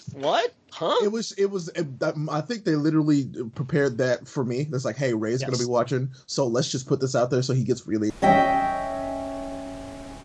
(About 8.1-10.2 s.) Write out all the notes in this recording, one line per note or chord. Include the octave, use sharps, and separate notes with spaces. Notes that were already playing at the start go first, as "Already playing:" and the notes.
C#4 D#5 E5 G5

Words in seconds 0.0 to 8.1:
What? Huh? It was. It was. I think they literally prepared that for me. That's like, hey, Ray's yes. going to be watching, so let's just put this out there so he gets really